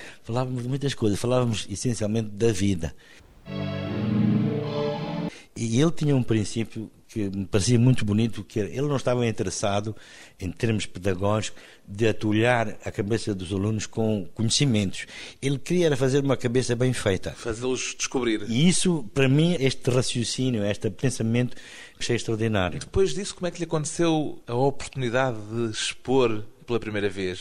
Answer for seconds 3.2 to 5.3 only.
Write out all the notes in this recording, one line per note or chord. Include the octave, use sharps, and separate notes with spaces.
G2 D3 C#5 E5
A#2 D#3 F3 G#3
D3 A3
A4 D5 G#5 A5 B5 C6
D#3 F3 A3 D4